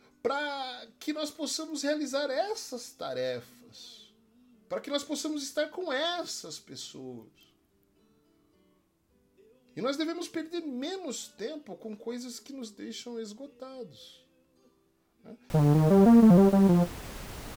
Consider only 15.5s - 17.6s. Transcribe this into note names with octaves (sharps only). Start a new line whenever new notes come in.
D#3
D3
D#3
G3
A#3
A3
F3
G3
G3
F3